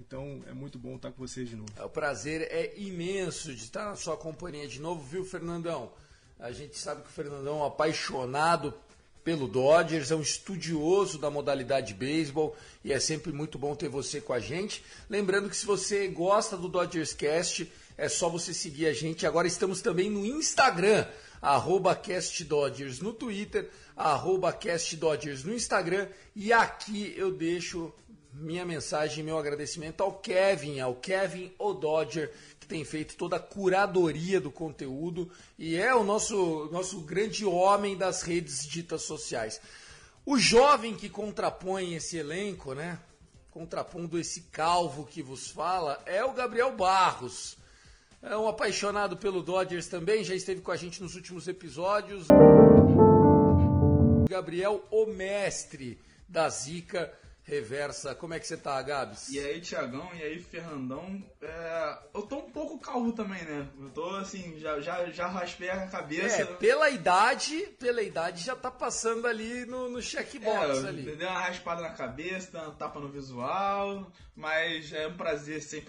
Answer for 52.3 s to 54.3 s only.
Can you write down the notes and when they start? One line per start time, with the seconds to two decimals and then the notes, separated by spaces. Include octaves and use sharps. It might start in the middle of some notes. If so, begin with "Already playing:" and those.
Already playing: D2 G3 C4 D4 C5 D5 D#5
52.39 D#3 A#3 A#4
52.57 C3 A3 A4
52.75 G1
52.93 F3
52.98 A3 A4
53.11 D3
53.22 D4
53.29 G2
53.47 F1
53.64 F1
53.81 D3
53.99 D#2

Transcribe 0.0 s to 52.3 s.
Então é muito bom estar com vocês de novo. O prazer é imenso de estar na sua companhia de novo, viu, Fernandão? A gente sabe que o Fernandão é um apaixonado pelo Dodgers, é um estudioso da modalidade beisebol e é sempre muito bom ter você com a gente. Lembrando que se você gosta do Dodgers Cast, é só você seguir a gente. Agora estamos também no Instagram, arroba CastDodgers no Twitter, arroba CastDodgers no Instagram e aqui eu deixo minha mensagem, meu agradecimento ao Kevin, ao Kevin O Dodger, que tem feito toda a curadoria do conteúdo e é o nosso, nosso grande homem das redes ditas sociais. O jovem que contrapõe esse elenco, né? Contrapondo esse calvo que vos fala, é o Gabriel Barros. É um apaixonado pelo Dodgers também, já esteve com a gente nos últimos episódios.